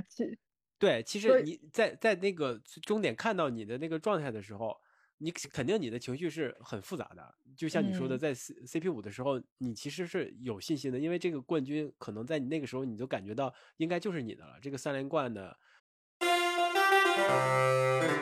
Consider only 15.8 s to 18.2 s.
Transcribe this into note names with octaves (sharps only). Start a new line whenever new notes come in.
F4
F4
G4
G4
F4
G3
C3
E3
D3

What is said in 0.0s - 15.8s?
其对，其实你在在那个终点看到你的那个状态的时候，你肯定你的情绪是很复杂的。就像你说的，在 C C P 五的时候，你其实是有信心的，因为这个冠军可能在你那个时候，你就感觉到应该就是你的了。这个三连冠的